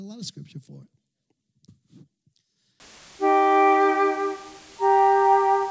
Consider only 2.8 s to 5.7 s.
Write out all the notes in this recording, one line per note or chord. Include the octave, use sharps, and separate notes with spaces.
D#4 G4
G4 A#5